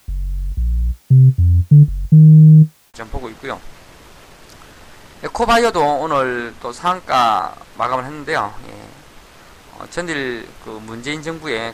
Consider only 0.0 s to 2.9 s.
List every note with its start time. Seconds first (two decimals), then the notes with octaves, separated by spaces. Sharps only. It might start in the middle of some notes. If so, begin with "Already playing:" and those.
0.08 F#1
0.57 A#1
1.10 C3
1.38 F2
1.71 D3
1.88 F#1
2.12 D#3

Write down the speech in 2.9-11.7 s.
좀 보고 있고요. 에코바이오도 오늘 또 상한가 마감을 했는데요. 예. 어, 전일 그 문재인 정부의